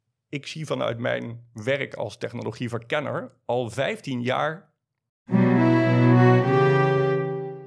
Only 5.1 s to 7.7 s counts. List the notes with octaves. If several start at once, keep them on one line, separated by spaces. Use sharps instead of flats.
B2 F#3 G3
E4
B2 F#3
F#4
C#3 E3 G4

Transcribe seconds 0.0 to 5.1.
ik zie vanuit mijn werk als technologieverkenner al 15 jaar